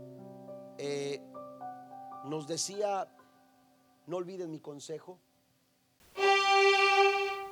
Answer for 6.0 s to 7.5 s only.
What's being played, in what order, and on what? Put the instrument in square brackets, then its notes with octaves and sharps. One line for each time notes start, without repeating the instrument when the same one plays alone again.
[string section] G4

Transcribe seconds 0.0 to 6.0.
eh, nos decía, no olviden mi consejo.